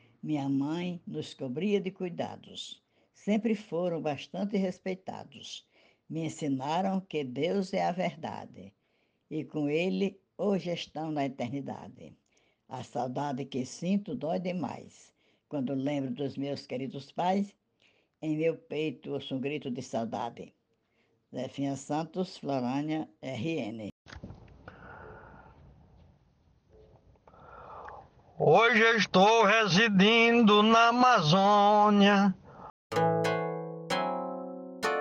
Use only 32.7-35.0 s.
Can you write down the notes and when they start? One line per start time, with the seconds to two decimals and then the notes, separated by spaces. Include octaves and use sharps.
32.92 A2 E3
33.24 C5 C#5 F#5 G#5 A5 B5
33.90 F#3 C4 E4 E5 G#5 C6
34.83 F4 F#4 A4 D5 D#5